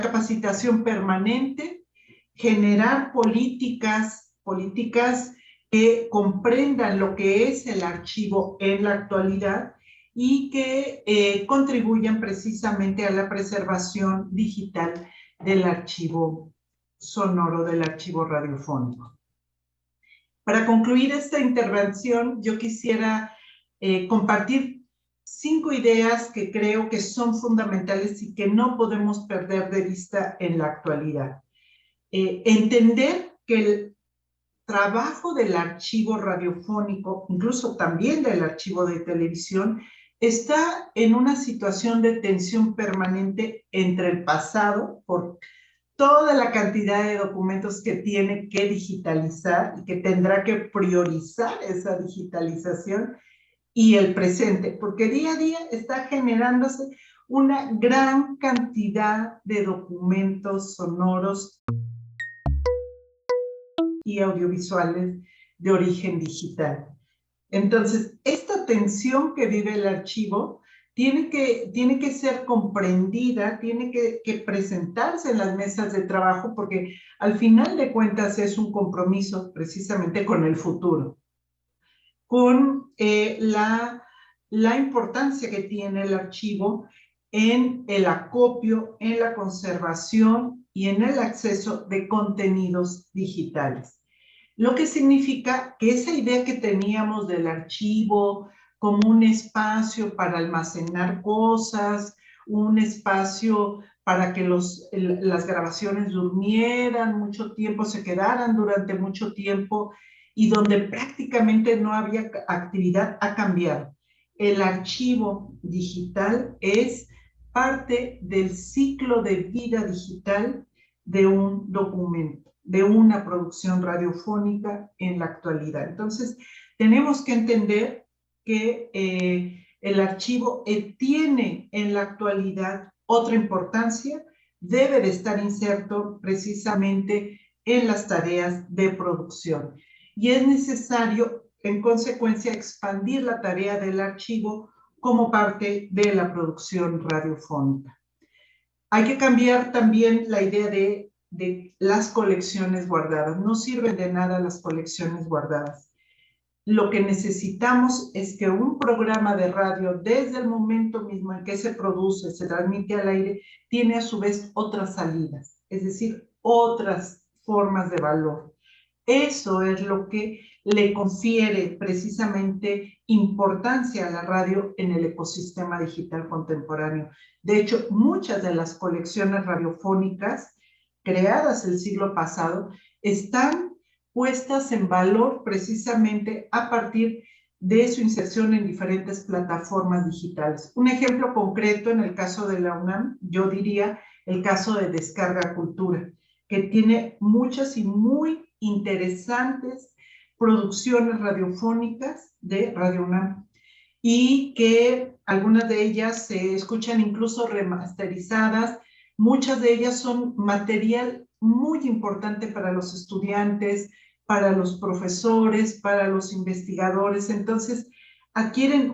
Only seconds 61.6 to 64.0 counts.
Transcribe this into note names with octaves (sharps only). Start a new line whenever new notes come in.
A#2
A#6
C#2
B4
B4
E4